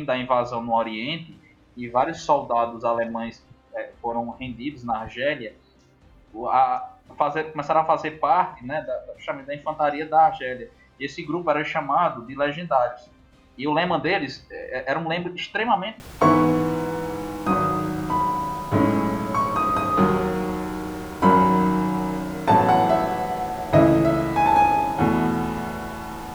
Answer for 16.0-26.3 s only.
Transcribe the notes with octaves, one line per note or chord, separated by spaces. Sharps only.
G#2 E3 B3 E4 C#6
G#1 G#2 F#3 D#6
B5
B1 A2 G#3 C#4
C#6
D#6
D#6
D#2 D#3 F#3
G#1 F#2 D#3 F#3 B5
A1 A2 F#3 B3 A5
F#5
E5
C#2 C#3 E3 A3 E4 D#5
E5
G#5
A5
G#5
E2 B2 A3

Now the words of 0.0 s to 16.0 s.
da invasão no Oriente e vários soldados alemães eh, foram rendidos na Argélia, a- fazer- começaram a fazer parte né, da, da, infantaria da Argélia. Esse grupo era chamado de Legendários. E o lema deles eh, era um lema extremamente